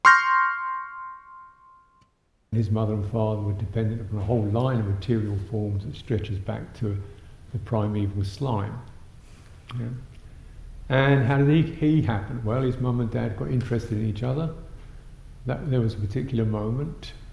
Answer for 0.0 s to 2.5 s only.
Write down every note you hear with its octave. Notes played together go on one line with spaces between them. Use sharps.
C6 C#6 F6 G6 A#6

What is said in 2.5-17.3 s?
his mother and father were dependent upon a whole line of material forms that stretches back to the primeval slime. And how did he, he happen? Well, his mum and dad got interested in each other. That, there was a particular moment,